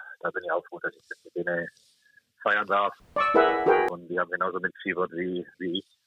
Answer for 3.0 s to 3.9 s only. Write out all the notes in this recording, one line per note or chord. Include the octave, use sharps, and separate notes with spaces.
D5 C#6 E6
E4 G#4 A#4 B4 E5 F#5
F#5
F#4 G#4 A#4 B4 G5